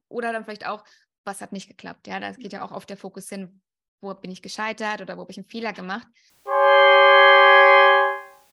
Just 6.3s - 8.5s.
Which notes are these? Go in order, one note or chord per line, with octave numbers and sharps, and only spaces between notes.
G4 C#5 G#5 C6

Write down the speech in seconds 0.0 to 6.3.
Oder dann vielleicht auch, was hat nicht geklappt? Ja, da geht ja auch auf der Fokus hin, wo bin ich gescheitert oder wo habe ich einen Fehler gemacht,